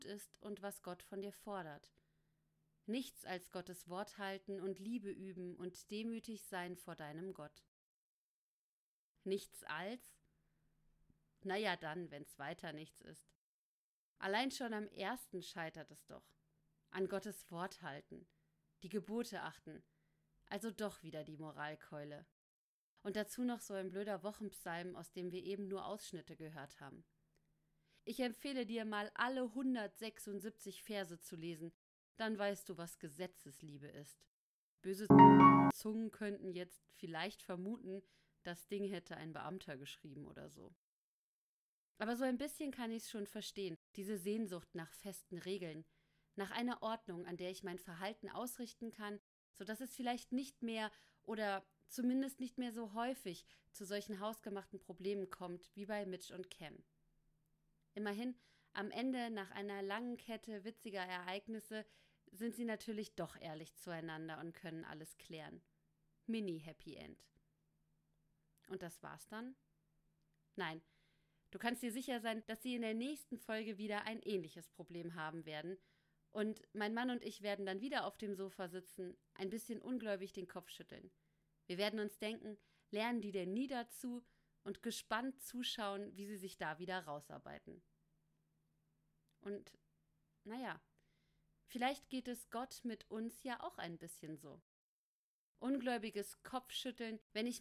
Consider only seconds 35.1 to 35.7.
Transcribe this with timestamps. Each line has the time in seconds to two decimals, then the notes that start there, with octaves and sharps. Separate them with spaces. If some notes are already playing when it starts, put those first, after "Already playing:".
Already playing: C#2 C#3 F#3
35.19 A#5
35.40 C#6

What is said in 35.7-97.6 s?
Zungen könnten jetzt vielleicht vermuten, das Ding hätte ein Beamter geschrieben oder so. Aber so ein bisschen kann ich's schon verstehen, diese Sehnsucht nach festen Regeln, nach einer Ordnung, an der ich mein Verhalten ausrichten kann, so dass es vielleicht nicht mehr oder zumindest nicht mehr so häufig zu solchen hausgemachten Problemen kommt wie bei Mitch und Cam. Immerhin, am Ende nach einer langen Kette witziger Ereignisse sind sie natürlich doch ehrlich zueinander und können alles klären. Mini-Happy End. Und das war's dann? Nein, du kannst dir sicher sein, dass sie in der nächsten Folge wieder ein ähnliches Problem haben werden. Und mein Mann und ich werden dann wieder auf dem Sofa sitzen, ein bisschen ungläubig den Kopf schütteln. Wir werden uns denken, lernen die denn nie dazu und gespannt zuschauen, wie sie sich da wieder rausarbeiten. Und naja, Vielleicht geht es Gott mit uns ja auch ein bisschen so. Ungläubiges Kopfschütteln, wenn ich